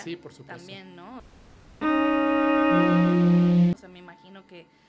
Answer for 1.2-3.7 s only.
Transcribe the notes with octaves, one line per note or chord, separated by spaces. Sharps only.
C#4 D#4
F3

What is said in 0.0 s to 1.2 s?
Sí, por supuesto. También, ¿no?